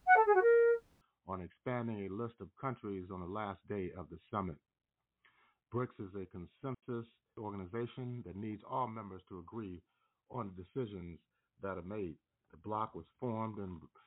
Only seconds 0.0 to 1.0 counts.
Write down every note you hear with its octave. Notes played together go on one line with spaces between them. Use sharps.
F#5
A4
G#4
F#4
A#4